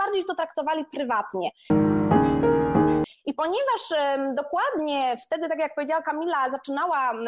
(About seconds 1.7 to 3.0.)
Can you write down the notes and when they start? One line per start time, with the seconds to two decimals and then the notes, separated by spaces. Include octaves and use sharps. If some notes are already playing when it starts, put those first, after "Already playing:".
Already playing: A#1 G#2 D#3 A#4
2.11 D#2 C#3 G#4
2.43 A#4
2.75 D#2 D#3 G#4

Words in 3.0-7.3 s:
I ponieważ dokładnie wtedy, tak jak powiedziała Kamila, zaczynała